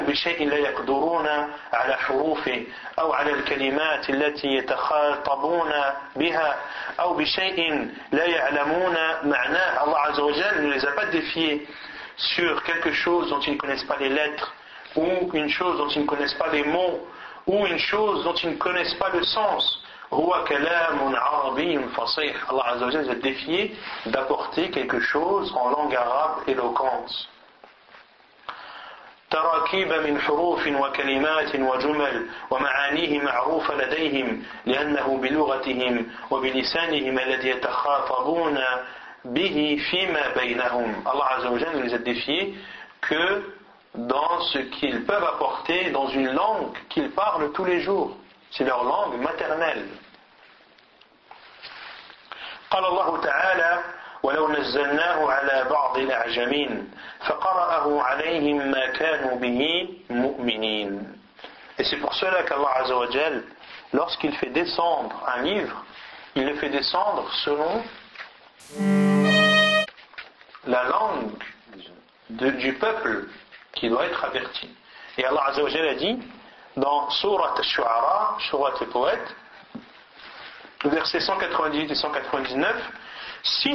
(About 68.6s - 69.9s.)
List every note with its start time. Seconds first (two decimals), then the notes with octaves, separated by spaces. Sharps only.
68.73 D3 G3
69.23 D#5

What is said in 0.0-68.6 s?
بشيء لا يقدرون على حروفه أو على الكلمات التي يتخاطبون بها أو بشيء لا يعلمون معناه Allah عز وجل ne les a pas défiés sur quelque chose dont ils ne connaissent pas les lettres ou une chose dont ils ne connaissent pas les mots ou une chose dont ils ne connaissent pas le sens هو كلام عربي فصيح Allah عز وجل les a défiés d'apporter quelque chose en langue arabe éloquente تراكيب من حروف وكلمات وجمل ومعانيه معروفة لديهم لأنه بلغتهم وبلسانهم الذي يتخاطبون به فيما بينهم الله عز وجل يزدفيه que dans ce qu'ils peuvent apporter dans une langue qu'ils parlent tous les jours. C'est leur langue maternelle. قال الله تعالى ولو نزلناه على بعض الأعجمين فقرأه عليهم ما كانوا به مؤمنين Et c'est pour cela qu'Allah Azzawajal, lorsqu'il fait descendre un livre, il le fait descendre selon